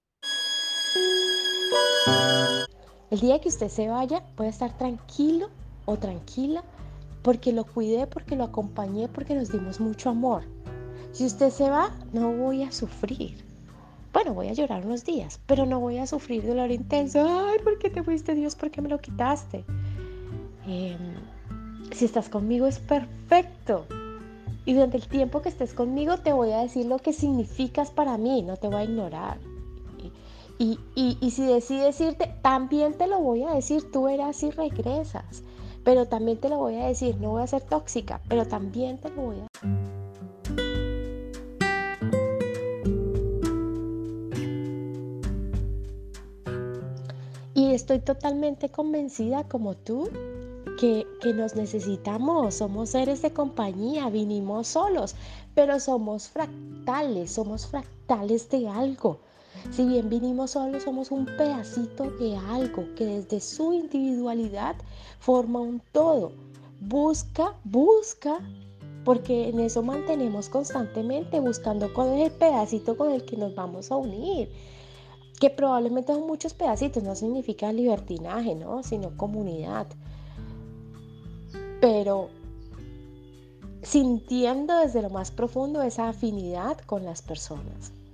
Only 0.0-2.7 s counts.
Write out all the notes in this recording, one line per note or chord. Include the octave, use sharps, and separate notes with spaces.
G#6
F#4
B4 D5 B5 F#6 G#6
C3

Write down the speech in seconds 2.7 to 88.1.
El día que usted se vaya, puede estar tranquilo o tranquila porque lo cuidé, porque lo acompañé, porque nos dimos mucho amor. Si usted se va, no voy a sufrir. Bueno, voy a llorar unos días, pero no voy a sufrir dolor intenso. Ay, ¿por qué te fuiste, Dios? ¿Por qué me lo quitaste? Em, si estás conmigo es perfecto. Y durante el tiempo que estés conmigo te voy a decir lo que significas para mí, no te voy a ignorar. Y, si decides irte, también te lo voy a decir, tú eras y regresas. Pero también te lo voy a decir, no voy a ser tóxica, pero también te lo voy a Y estoy totalmente convencida como tú que, nos necesitamos, somos seres de compañía, vinimos solos, pero somos fractales, somos fractales de algo. Si bien vinimos solos, somos un pedacito de algo que desde su individualidad forma un todo. Busca, busca, porque en eso mantenemos constantemente buscando cuál es el pedacito con el que nos vamos a unir. Que probablemente son muchos pedacitos, no significa libertinaje, ¿no? Sino comunidad. Pero sintiendo desde lo más profundo esa afinidad con las personas